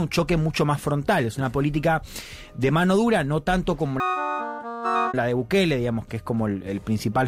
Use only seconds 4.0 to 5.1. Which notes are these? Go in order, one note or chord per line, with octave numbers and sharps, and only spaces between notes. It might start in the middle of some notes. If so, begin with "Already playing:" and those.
Already playing: F#4 D#6
D4
A#3
A#3
F#4 E6
D#6